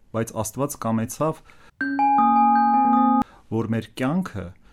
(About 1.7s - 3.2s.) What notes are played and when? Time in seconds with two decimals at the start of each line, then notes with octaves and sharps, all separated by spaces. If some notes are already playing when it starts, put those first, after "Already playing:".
1.81 C#4 G6
1.99 G#5
2.18 A#3 D#6
2.36 G#5
2.56 G6
2.74 C4 G#5
2.85 A#3
2.93 C4 D#6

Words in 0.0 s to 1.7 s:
բայց Աստված կամեցավ,